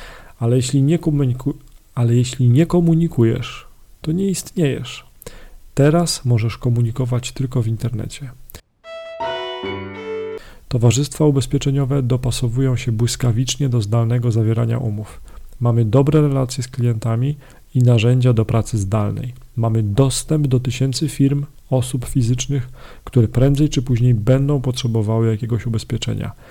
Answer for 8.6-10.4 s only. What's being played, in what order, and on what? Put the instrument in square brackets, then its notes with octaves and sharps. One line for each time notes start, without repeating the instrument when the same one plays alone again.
[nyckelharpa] E5
[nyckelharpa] F#4 B4 [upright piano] E5 A#5
[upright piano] G2 C#7
[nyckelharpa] A4